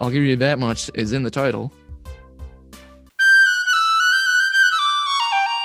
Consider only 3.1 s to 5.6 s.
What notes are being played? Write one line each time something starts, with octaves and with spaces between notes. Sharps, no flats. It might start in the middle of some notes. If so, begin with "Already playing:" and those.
G6
F#6
F#6
E6
F#6
G6
F#6
G6
G6
F#6
E6
D6
C#6
A#5
G5
A#5